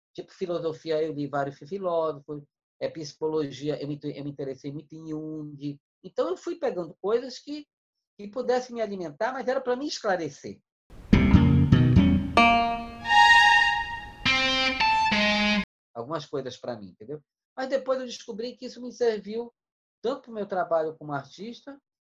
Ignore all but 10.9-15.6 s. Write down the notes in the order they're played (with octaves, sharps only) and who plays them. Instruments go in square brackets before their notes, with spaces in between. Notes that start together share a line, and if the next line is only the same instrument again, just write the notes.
[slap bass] D#1 C2 C3 G3
F2 C#3 A#3
B2 D3 D#3
E2 G3 C4 C#4
[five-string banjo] A#3
[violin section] G#5 A#5
[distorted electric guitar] C4
A5
G#3